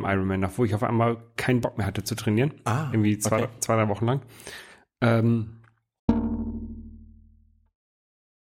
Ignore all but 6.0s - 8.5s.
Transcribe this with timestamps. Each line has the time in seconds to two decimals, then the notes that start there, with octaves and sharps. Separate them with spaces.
6.09 D#1 A3 A#3 D4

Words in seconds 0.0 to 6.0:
Ironman noch, wo ich auf einmal keinen Bock mehr hatte zu trainieren. Ah, Irgendwie zwei, okay. zwei drei Wochen lang. Ähm,